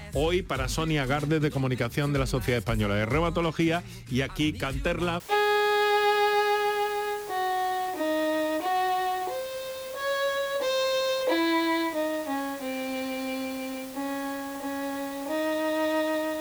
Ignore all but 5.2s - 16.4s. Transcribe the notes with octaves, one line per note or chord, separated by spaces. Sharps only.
G#4
F#4
D#4
F#4
C5
C#5
C5
E4
D#4
C#4
C4
C#4
C#4
D#4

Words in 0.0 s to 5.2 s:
hoy para Sonia Gardes de Comunicación de la Sociedad Española de Reumatología y aquí Canterla,